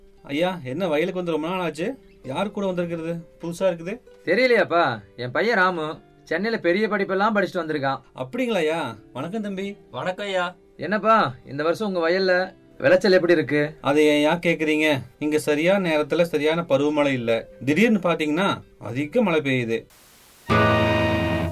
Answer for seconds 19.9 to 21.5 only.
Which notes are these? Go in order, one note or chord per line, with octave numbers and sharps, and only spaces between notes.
F2 A2 E3 G4 G#4 B4 D#5 A#5